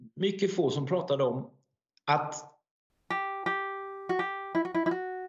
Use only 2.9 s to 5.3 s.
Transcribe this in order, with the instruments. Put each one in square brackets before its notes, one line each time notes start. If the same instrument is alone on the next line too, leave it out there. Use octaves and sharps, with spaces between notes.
[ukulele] G4
G4
F#4
G4
E4
F#4
E4
E4
F#4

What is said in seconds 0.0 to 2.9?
mycket få som pratade om att